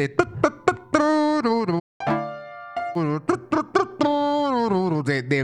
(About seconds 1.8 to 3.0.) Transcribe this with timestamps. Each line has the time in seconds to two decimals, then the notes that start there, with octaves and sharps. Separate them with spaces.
2.00 G5
2.07 D3 A3 E4 D5 F5
2.77 F5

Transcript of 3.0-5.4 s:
de,